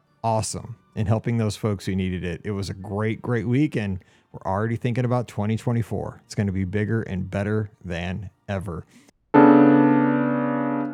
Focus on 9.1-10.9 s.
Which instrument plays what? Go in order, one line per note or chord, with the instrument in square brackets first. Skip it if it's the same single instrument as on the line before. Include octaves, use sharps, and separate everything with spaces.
[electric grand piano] C#3 B3 D4 A4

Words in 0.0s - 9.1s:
awesome and helping those folks who needed it. It was a great, great week, and we're already thinking about 2024. It's going to be bigger and better than ever.